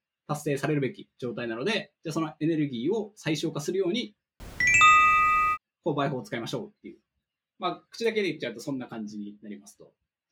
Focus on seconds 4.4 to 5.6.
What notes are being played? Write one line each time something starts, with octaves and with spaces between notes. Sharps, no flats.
B6
D7
E7
D#6
E7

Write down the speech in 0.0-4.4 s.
達成されるべき状態なので、じゃあそのエネルギーを最小化するように、